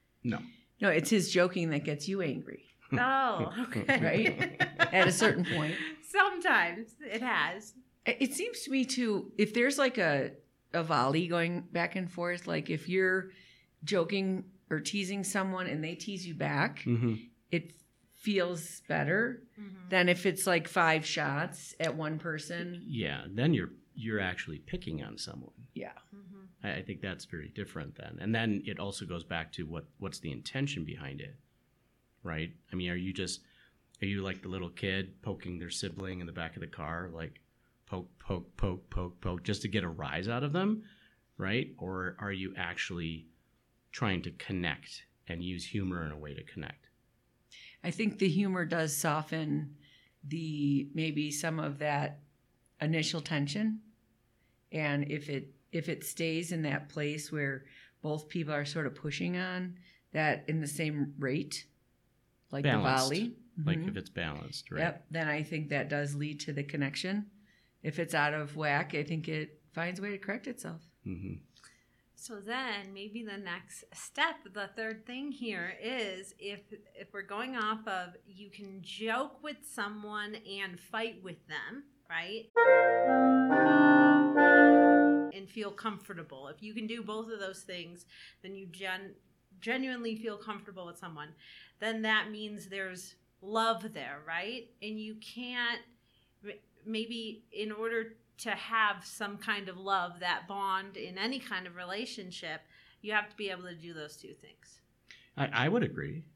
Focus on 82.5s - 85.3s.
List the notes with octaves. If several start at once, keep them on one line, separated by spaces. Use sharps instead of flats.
A#4
A#2 F3 C5
A#4
C4
C3 D#3 D4
D#4
D4
A#2 F3 D4
D4